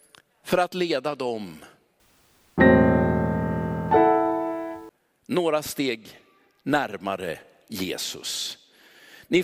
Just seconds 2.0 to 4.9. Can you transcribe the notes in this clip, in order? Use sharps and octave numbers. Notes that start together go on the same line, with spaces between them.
E1 A2 F#3 C4 A#6
E4 A4 F#5 A5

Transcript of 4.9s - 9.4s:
några steg närmare Jesus. Ni